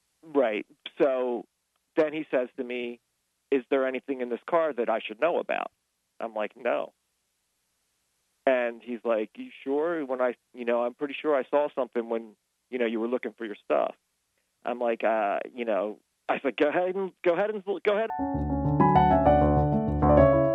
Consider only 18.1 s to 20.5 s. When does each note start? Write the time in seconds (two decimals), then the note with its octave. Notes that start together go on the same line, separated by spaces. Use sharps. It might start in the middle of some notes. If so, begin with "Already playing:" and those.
Already playing: F#5 A5
18.19 C#4
18.34 D2
18.50 C#4
18.65 D3
18.80 F#3 G#5 B5
18.95 D2 F#5 A5
19.11 C#4 E5 G#5
19.26 D2 D5 F#5
19.41 D2
19.56 D3
19.72 A3
19.87 D2
20.02 D2
20.09 D5
20.17 C#3 C#5 E5
20.33 E4